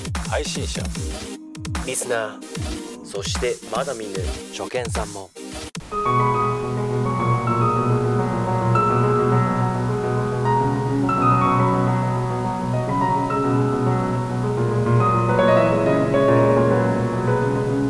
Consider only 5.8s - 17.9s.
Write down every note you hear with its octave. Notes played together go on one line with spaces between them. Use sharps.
G#3 D#6
B2 C#6
G#3 B5
B2 D#6
G#3
B2
G#3
B2
F#3 C#6
A#2 C#6
F#3
A#2 E6
G#3 D#6
B2
G#3
B2
F#3
A#2
F#3
A#2
G#3 E6
B2
G#3
B2
F#3
B2
F#3
B2
G#3
B2
G#3
B2
G#3 A#5
C#3
G#3
C#3
F#3
E6
B2 D#6
F#3
B2 C#6
F#3 B5
B2
F#3
B2
F#3
B2
F#3
B2
F#3 D#5
C#3 B5
F#3 A#5
C#3
G#3 E6
B2
G#3
B2
F#3
B2
F#3
B2
G#3
A#2
G#3
A#2
F#3 D#6
A#2
F#3 B4
A#2 C#5
D#5
E3 E5
G#3
C#3 D#5
C#3
G#3 C#5
A#2
G#3
A#2
F#3 B4
B2
F#3
B2
G#3 B4
C#3
G#3
C#3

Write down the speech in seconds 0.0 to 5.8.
配信者リスナー。そしてまだ見ぬ初見さんも。